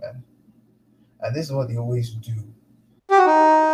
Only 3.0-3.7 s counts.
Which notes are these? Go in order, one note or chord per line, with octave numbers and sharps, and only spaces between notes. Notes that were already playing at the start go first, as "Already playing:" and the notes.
G4
F#4
D#4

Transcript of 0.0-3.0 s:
man? And this is what they always do